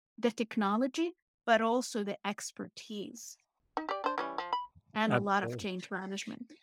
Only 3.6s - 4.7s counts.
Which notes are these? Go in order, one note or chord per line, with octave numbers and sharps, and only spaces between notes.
D#4
G4 D5
D4 C5
E3 G3 C#4
F3
B5